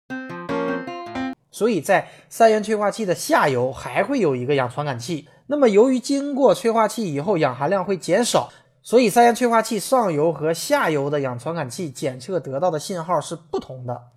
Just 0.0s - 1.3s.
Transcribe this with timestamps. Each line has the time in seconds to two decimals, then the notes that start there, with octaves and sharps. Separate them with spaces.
0.10 C4
0.29 F3
0.49 F3 A#3 C#4
0.68 C4
0.87 F4
1.06 A2
1.15 C4